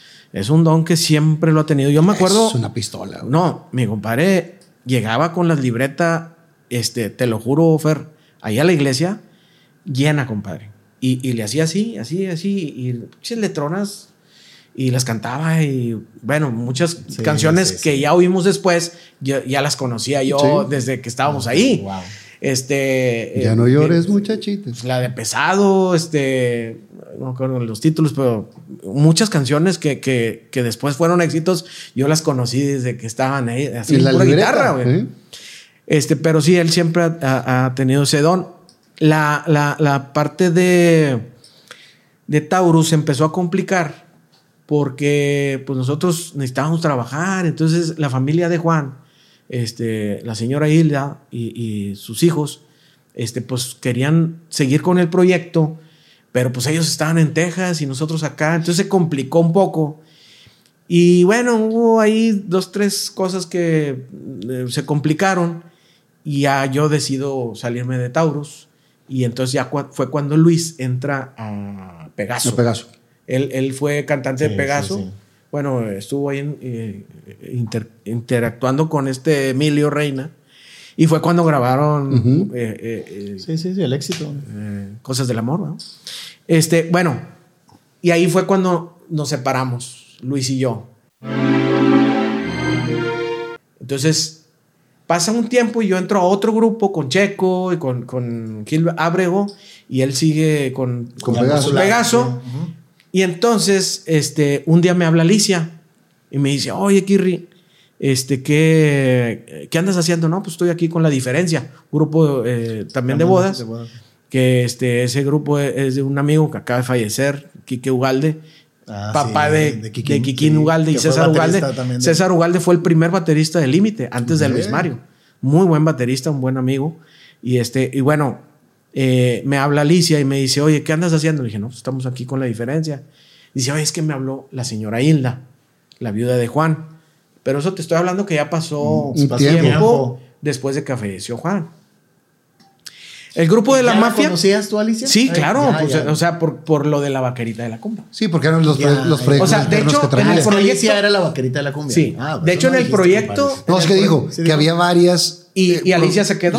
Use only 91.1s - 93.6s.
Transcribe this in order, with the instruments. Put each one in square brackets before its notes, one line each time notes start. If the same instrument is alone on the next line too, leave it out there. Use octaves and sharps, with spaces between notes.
[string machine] C3 A3 C4 C#4 E4 G4
D#2 B2 F3 D#4 G6 C7
F4 A#4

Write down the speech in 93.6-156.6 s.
Entonces, pasa un tiempo y yo entro a otro grupo con Checo y con, con Gil Abrego y él sigue con, Con Ya Pegaso. Pegaso. sí. Ujú. Y entonces, este, un día me habla Alicia y me dice, oye, Kirri, este, ¿qué, ¿qué andas haciendo? No, pues estoy aquí con La Diferencia, grupo eh, también de bodas, que este, ese grupo es, de un amigo que acaba de fallecer, Quique Ugalde, Ah, papá sí, de, de Kikín, Ugalde y César Ugalde. César Ugalde fue el primer baterista de Límite, antes de. Luis Mario. Muy buen baterista, un buen amigo. Y, este, y bueno, eh, me habla Alicia y me dice, oye, ¿qué andas haciendo? Le dije, no, pues estamos aquí con la diferencia. Dice, oye, es que me habló la señora Hilda, la viuda de Juan. Pero eso te estoy hablando que ya pasó Un tiempo. tiempo después de que falleció Juan. El grupo de la ¿Ya mafia. conocías tú, Alicia? Sí, Eh, claro. ya, pues, ya. O sea, por, por lo de la vaquerita de la cumbia. Sí, porque eran los, Ya, los proyectos O sea, de hecho, que en el Ah, que proyecto- Alicia era la vaquerita de la cumbia. Sí. Ah, pues De hecho, no en el proyecto- compadre. No, es que dijo Sí, que había varias. Y- eh, y Alicia se quedó.